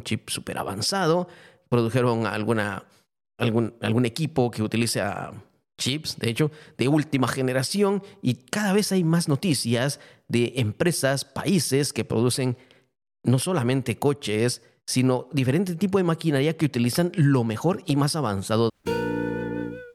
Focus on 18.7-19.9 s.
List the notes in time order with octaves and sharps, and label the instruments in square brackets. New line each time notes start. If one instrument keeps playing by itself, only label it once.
[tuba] A#1 [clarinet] D4 [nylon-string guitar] A#4 [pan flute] B4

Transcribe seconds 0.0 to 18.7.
chip súper avanzado, produjeron alguna, algún, algún equipo que utiliza chips, de hecho, de última generación, y cada vez hay más noticias de empresas, países que producen no solamente coches, sino diferente tipo de maquinaria que utilizan lo mejor y más avanzado